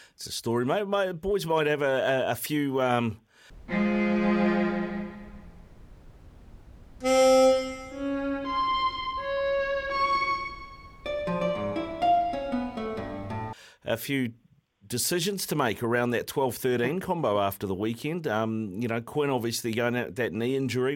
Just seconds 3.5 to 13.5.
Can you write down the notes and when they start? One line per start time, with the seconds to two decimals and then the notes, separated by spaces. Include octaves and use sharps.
3.68 F3 G#3
7.03 C4
7.92 C#4
8.47 C6
9.20 C#5
9.92 C#6
11.06 D5
11.27 F3
11.41 D5
11.55 G#2
11.76 E4
12.02 F5
12.33 C#4
12.52 B3
12.77 A3
12.97 G2
13.30 A2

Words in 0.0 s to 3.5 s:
It's a story, mate. My boys might have a, a, a few um,